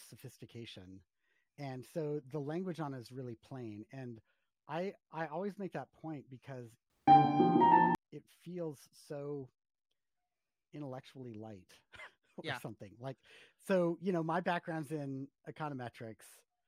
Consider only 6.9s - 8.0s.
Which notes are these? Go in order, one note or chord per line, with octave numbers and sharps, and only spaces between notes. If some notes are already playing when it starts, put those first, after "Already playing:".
D3 G5
D3
F3
F3
A#5
E3 A5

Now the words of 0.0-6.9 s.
sophistication. And so the language on it is really plain. And I I always make that point because